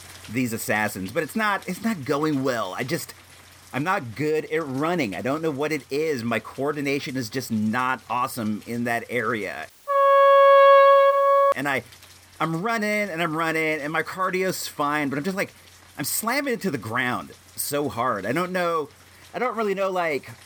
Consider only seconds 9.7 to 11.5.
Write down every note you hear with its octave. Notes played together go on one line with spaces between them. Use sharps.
C#5
C#5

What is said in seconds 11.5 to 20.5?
And I I'm running and I'm running and my cardio's fine, but I'm just like I'm slamming into the ground so hard. I don't know I don't really know like